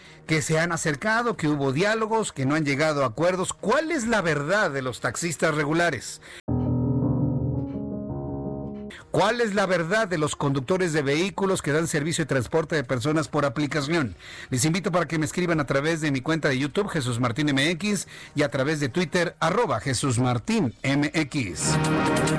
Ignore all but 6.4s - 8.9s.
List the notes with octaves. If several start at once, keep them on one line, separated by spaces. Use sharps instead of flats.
E1
E1
C#3
D2
D2
E1
C#4
G#3
G#3
C#2
C#2
G#3
G#3